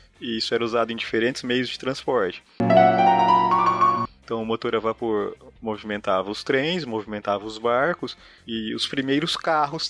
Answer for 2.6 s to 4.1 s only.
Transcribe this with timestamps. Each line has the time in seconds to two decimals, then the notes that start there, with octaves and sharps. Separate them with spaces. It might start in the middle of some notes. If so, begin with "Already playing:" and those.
Already playing: A#2 F#3 A#3 C#4
2.70 E5
2.77 F#5
2.98 G5
3.06 A#5
3.19 A#5
3.28 B5
3.51 C#6
3.59 D6
3.66 C#6
3.81 C#6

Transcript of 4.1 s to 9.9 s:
Então o motor a vapor movimentava os trens, movimentava os barcos e os primeiros carros